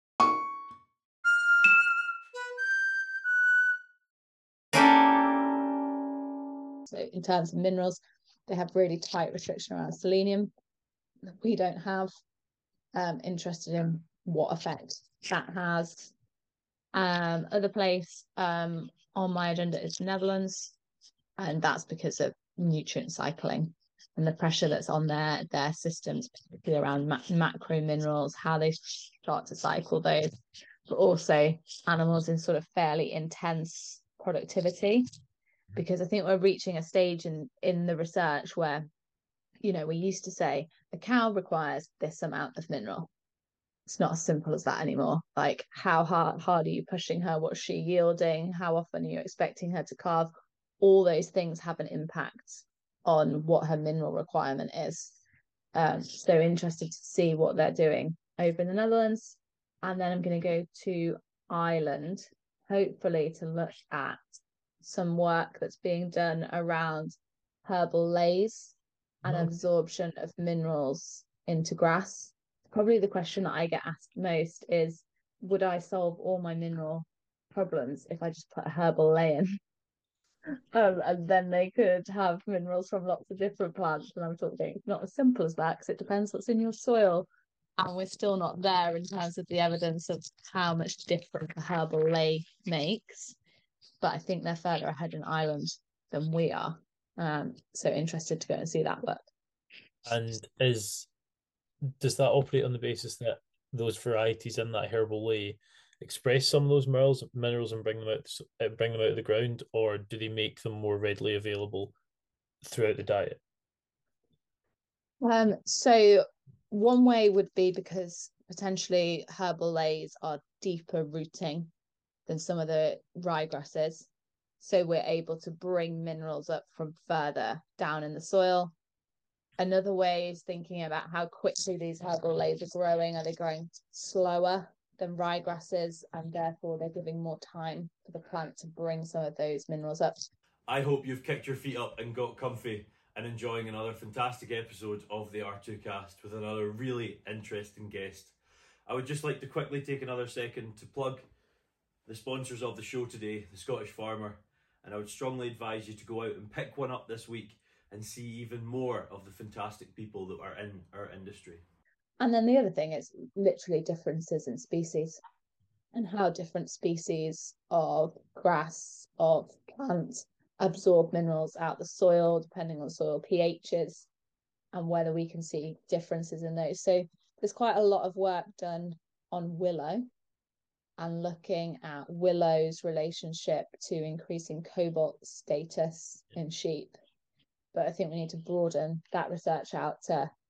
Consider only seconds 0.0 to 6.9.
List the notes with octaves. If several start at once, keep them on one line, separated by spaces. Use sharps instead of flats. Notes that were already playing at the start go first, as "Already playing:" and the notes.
C#6
F6
E7
B4
G6
F#6
A#3 C#4 D4 E4 G4 A4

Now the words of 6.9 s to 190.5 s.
So in terms of minerals, they have really tight restriction around selenium that we don't have. Um, interested in what effect that has. Um, other place um, on my agenda is Netherlands, and that's because of nutrient cycling and the pressure that's on their their systems, particularly around ma- macro minerals, how they start to cycle those, but also animals in sort of fairly intense productivity. Because I think we're reaching a stage in in the research where, you know, we used to say a cow requires this amount of mineral. It's not as simple as that anymore. Like how hard hard are you pushing her? What's she yielding? How often are you expecting her to calve? All those things have an impact on what her mineral requirement is. Um, so interested to see what they're doing over in the Netherlands. And then I'm going to go to Ireland, hopefully to look at some work that's being done around herbal leys and oh. absorption of minerals into grass. Probably the question that I get asked most is would I solve all my mineral problems if I just put a herbal ley in? Um, and then they could have minerals from lots of different plants. And I'm talking not as simple as that because it depends what's in your soil. And we're still not there in terms of the evidence of how much different a herbal ley makes. But I think they're further ahead in Ireland than we are. Um, so interested to go and see that. work. and is does that operate on the basis that those varieties in that herbal ley express some of those minerals minerals and bring them out uh, bring them out of the ground, or do they make them more readily available throughout the diet? Um, so one way would be because potentially herbal leys are deeper rooting than some of the ryegrasses. So we're able to bring minerals up from further down in the soil. Another way is thinking about how quickly these herbal leys are growing. Are they growing slower than ryegrasses? And therefore, they're giving more time for the plant to bring some of those minerals up. I hope you've kicked your feet up and got comfy and enjoying another fantastic episode of the R2Kast with another really interesting guest. I would just like to quickly take another second to plug the sponsors of the show today, the Scottish Farmer, and I would strongly advise you to go out and pick one up this week and see even more of the fantastic people that are in our industry. And then the other thing is literally differences in species and how different species of grass, of plants absorb minerals out the soil, depending on soil pHs and whether we can see differences in those. So there's quite a lot of work done on willow and looking at willow's relationship to increasing cobalt status in sheep. But I think we need to broaden that research out to